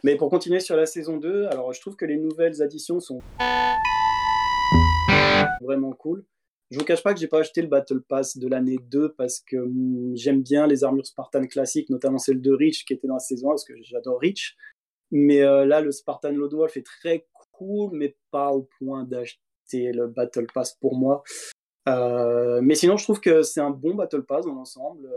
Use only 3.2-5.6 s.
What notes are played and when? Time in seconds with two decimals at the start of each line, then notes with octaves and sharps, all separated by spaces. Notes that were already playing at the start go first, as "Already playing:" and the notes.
3.40 B3 A5
3.85 B5 D#7
4.72 A1 E2
5.09 D3 G3 B4 F#5
5.25 F#5